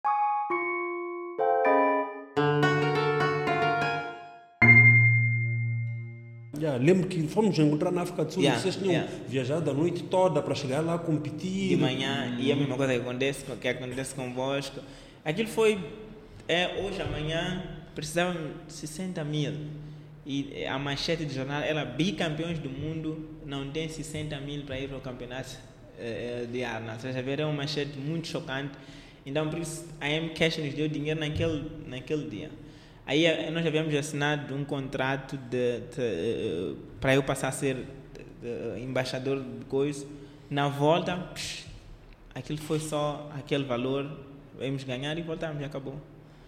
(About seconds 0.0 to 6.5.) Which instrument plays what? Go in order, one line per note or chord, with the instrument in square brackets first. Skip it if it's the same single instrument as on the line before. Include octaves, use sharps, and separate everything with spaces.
[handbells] G#5 C#6 D#6
F4 C#6 C#7
A4 C5 F5 G5
C#4 G#4 D#5 B5 A6 D7
[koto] D3
F#4
A#4
A4
F#4
F4
A#4
G#5
[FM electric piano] A#2 [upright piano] C7